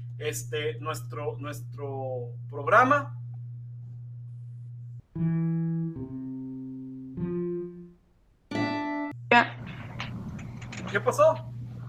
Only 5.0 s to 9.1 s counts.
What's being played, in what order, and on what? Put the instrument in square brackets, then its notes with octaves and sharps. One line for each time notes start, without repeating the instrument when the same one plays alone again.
[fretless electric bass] E3
C3
F3
[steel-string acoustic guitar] D4 E5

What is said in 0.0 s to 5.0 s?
este, nuestro, nuestro programa.